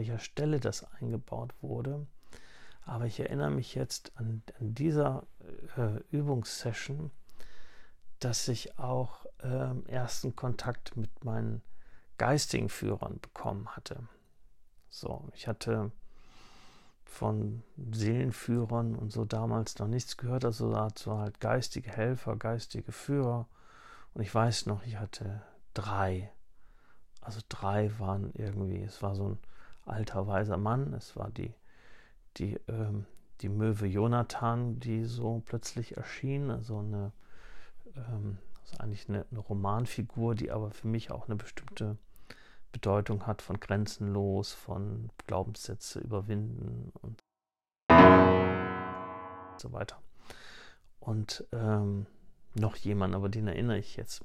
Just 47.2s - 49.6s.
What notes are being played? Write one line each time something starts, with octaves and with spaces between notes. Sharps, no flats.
E2
F#2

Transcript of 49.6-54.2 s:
so weiter. Und ähm, noch jemand, aber den erinnere ich jetzt